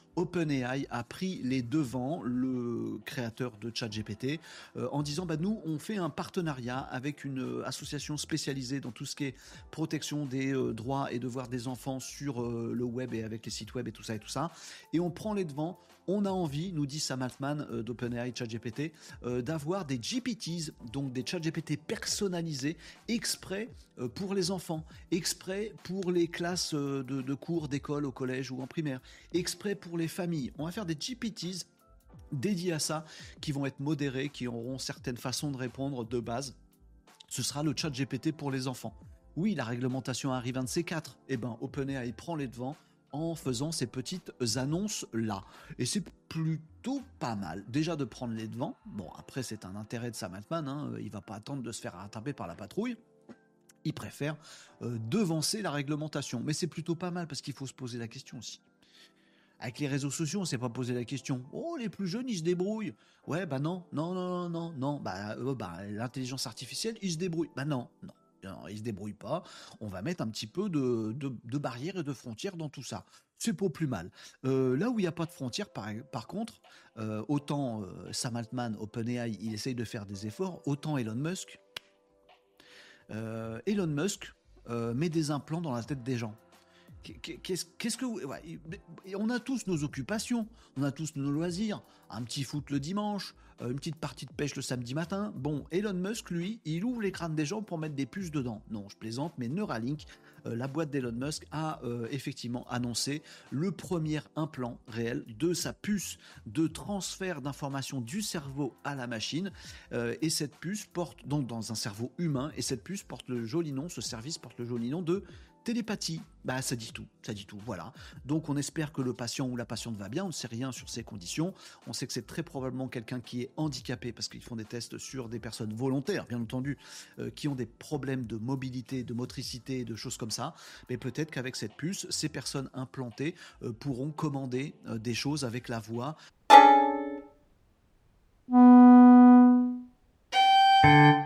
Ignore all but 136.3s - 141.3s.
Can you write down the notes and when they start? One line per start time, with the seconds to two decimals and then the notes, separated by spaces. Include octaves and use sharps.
136.50 C#4 D4 G#4 A4
138.49 B3
140.32 G5
140.84 D3